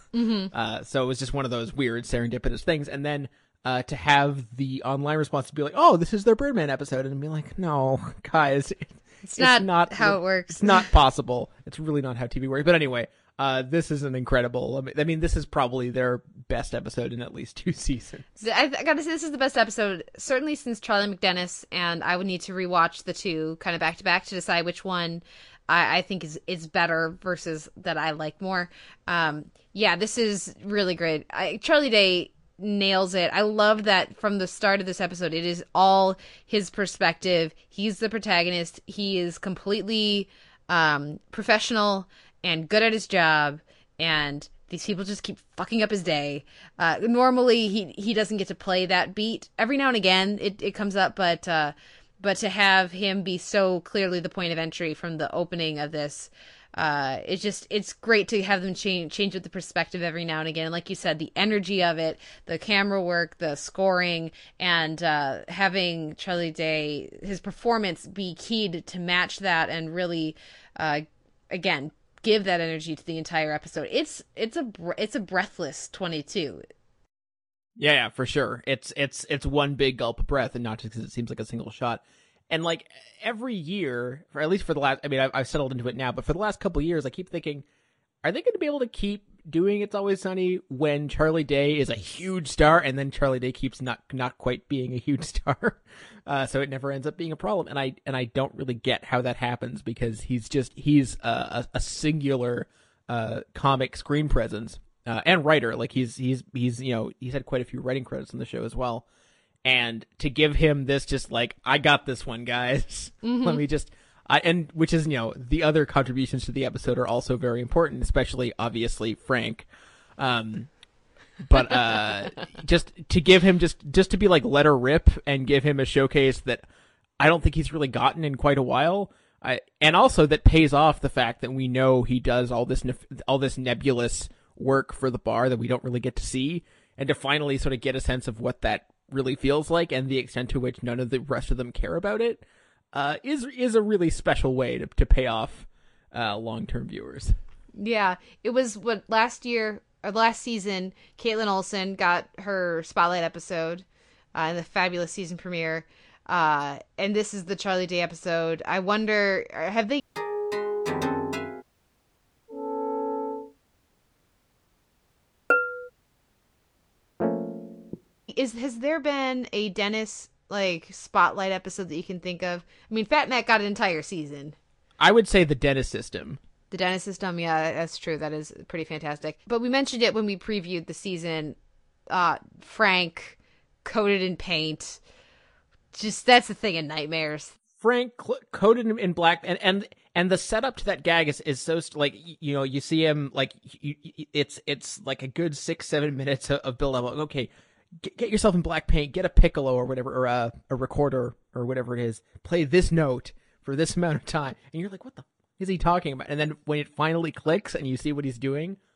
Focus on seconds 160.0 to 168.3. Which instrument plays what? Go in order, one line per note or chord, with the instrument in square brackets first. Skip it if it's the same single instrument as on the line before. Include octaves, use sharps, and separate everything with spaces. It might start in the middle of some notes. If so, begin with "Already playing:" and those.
[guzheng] G#4 A#4 D5
G#3 F#4 B5 C6
F2 D#3 G3 B3 E4
F#2 C4 G#4 A4 F#5
B4 E5 F5 G#5
[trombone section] B3 C#4 A4
[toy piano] B4
[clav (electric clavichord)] F3 A3 A#3 C#4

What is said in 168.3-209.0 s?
Is has there been a Dennis like spotlight episode that you can think of? I mean, Fat Mac got an entire season. I would say the Dennis system. The Dennis system, yeah, that's true. That is pretty fantastic. But we mentioned it when we previewed the season. Uh, Frank coated in paint. Just that's the thing in nightmares. Frank cl- coated in black, and and and the setup to that gag is, is so like you know you see him like you, it's it's like a good six seven minutes of, of build up. Okay, get, get yourself in black paint, get a piccolo or whatever, or a, a recorder or whatever it is. Play this note for this amount of time, and you're like, what the is he talking about? And then when it finally clicks and you see what he's doing,